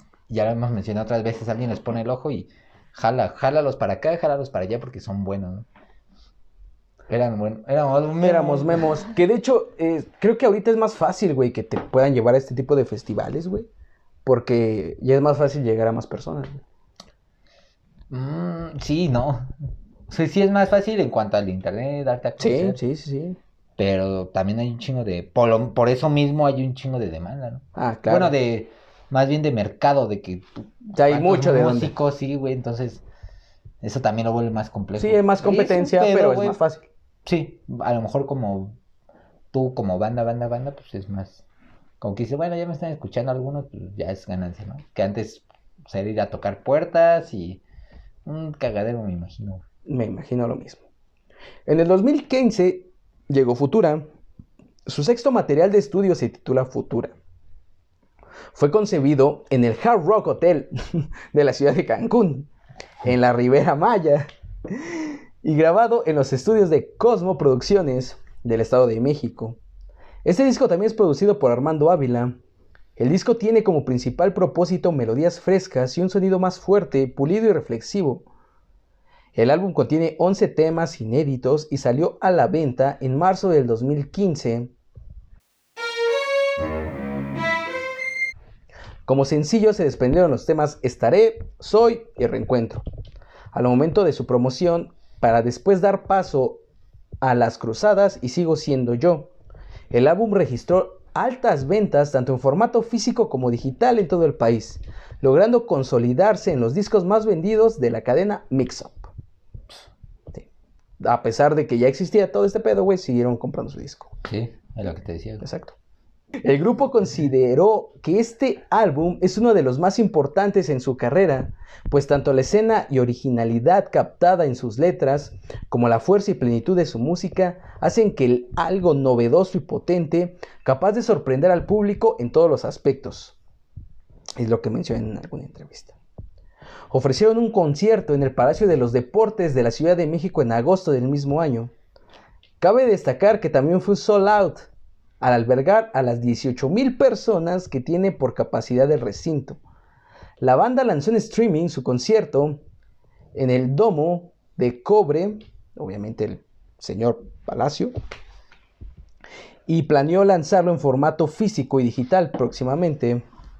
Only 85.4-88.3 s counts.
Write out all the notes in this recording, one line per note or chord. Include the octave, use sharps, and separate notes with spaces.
A#4
C#5
D#2
C#2
E4
C5
C7